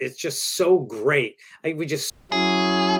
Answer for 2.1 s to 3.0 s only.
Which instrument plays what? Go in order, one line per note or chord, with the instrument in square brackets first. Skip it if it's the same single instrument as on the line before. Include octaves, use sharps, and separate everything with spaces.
[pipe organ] F#3 C#4 E4 [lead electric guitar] G#4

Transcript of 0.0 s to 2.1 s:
it's just so great. I, we just